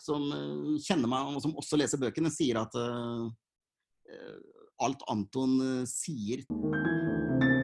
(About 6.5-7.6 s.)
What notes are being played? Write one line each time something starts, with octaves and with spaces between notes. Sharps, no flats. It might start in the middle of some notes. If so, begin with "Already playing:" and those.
Already playing: D#2 G#3
D#3
G6
E3 G#6
D2
C3
A6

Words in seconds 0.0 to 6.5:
som eh, kjenner meg, og som også leser bøkene, sier at eh, alt Anton sier,